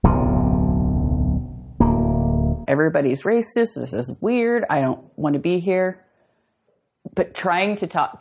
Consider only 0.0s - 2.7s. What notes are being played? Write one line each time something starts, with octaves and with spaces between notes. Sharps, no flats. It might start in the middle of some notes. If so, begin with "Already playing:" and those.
D1 B1 F#2 C3
D1 A#3